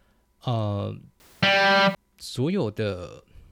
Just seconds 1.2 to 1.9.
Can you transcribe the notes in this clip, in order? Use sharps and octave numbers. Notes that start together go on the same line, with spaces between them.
G3